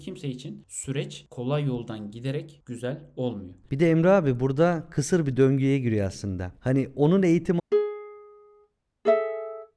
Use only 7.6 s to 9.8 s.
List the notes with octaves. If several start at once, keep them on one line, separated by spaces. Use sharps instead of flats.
G#4
G#4 A4 E5